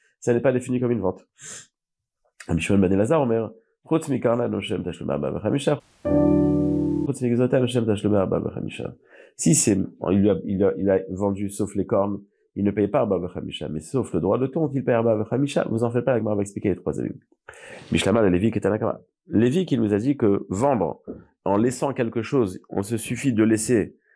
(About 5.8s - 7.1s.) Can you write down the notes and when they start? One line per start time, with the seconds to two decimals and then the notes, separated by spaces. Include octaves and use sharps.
6.05 E2 D3 F#3 D5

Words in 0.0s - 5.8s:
ça n'est pas défini comme une vente. Shimon ben Elazar, Omer,